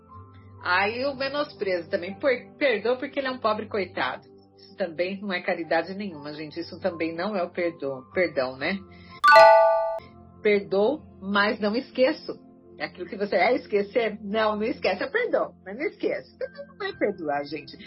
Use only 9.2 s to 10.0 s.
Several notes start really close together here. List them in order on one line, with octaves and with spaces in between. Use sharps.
D6 F#6 A5 E5 G#5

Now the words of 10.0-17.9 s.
Perdoo, mas não esqueço. É aquilo que você é esquecer? Não, não esquece, é perdão, mas não esquece. Não é perdoar, gente.